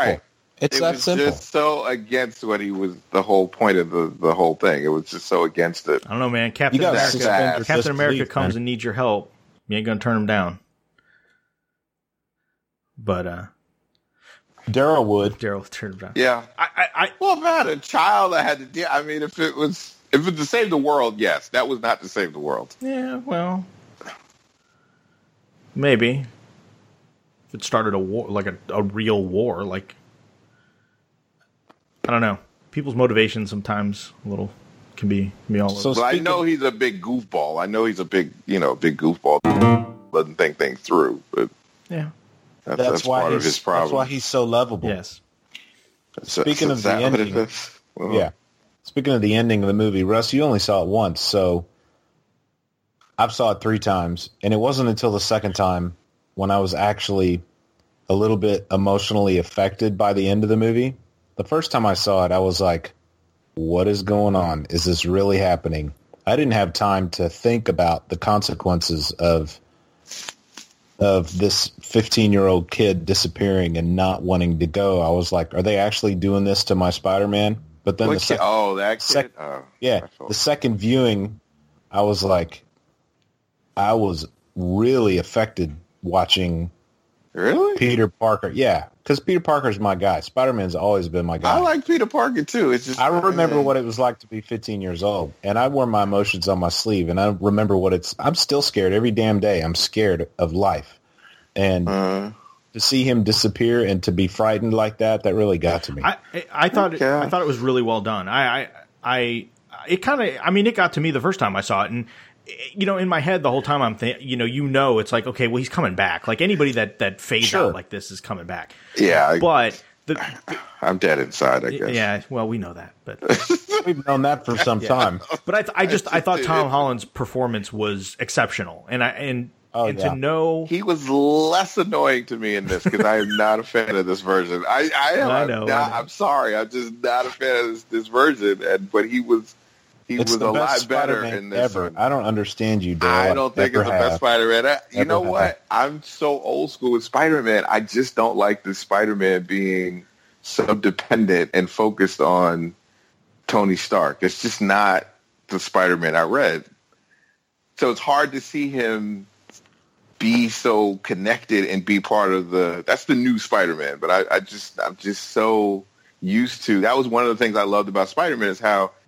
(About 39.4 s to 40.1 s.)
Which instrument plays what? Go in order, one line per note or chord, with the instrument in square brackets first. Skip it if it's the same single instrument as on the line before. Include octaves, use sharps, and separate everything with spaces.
[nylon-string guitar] E2
C#3
G2
A#2